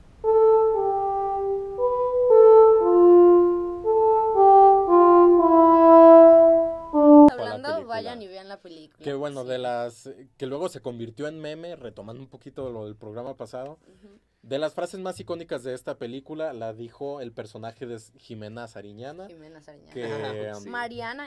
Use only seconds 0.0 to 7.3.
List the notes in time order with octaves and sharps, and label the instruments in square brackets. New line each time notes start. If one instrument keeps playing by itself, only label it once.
[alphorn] A4
G4
B4
A4
F4
A4
G4
F4
E4
D4